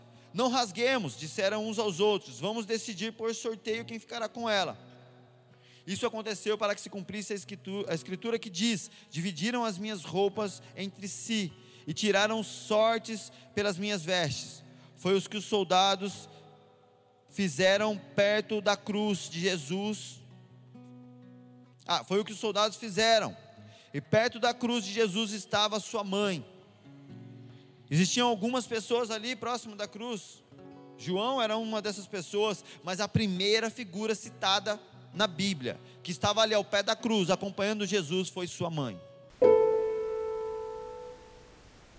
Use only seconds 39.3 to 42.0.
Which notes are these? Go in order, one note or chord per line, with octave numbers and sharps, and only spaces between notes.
A4 B4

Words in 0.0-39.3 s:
Não rasguemos, disseram uns aos outros, vamos decidir por sorteio quem ficará com ela. Isso aconteceu para que se cumprisse a escritura, a escritura que diz: Dividiram as minhas roupas entre si e tiraram sortes pelas minhas vestes. Foi os que os soldados fizeram perto da cruz de Jesus. Ah, foi o que os soldados fizeram. E perto da cruz de Jesus estava sua mãe. Existiam algumas pessoas ali próximo da cruz. João era uma dessas pessoas, mas a primeira figura citada na Bíblia, que estava ali ao pé da cruz, acompanhando Jesus, foi sua mãe.